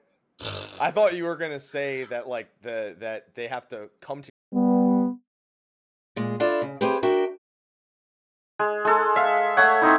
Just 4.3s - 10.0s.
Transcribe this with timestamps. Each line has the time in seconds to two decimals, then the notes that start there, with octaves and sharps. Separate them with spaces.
4.54 G3 B3
6.16 A#2 G#3
6.40 D4 E4 F4 A4 D5
6.62 C#3
6.81 C4 E4 G4 G#4 B4
7.03 D4 F#4 A#4 E5 G5
8.59 G#3
8.85 G#3 A4
9.16 E5 F5
9.57 A3 C#5 F#5
9.82 C4 D#4 E4